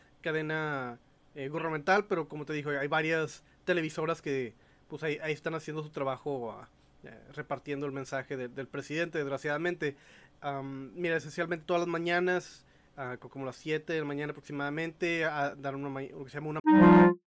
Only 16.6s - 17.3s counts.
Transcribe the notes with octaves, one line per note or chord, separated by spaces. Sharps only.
F3 G3 D#4 F4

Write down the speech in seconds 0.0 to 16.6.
cadena gubernamental, pero como te digo, hay varias televisoras que pues ahí, están haciendo su trabajo repartiendo el mensaje del presidente, desgraciadamente. mira, esencialmente todas las mañanas, como las 7 de la mañana aproximadamente, a dar una, lo que se llama una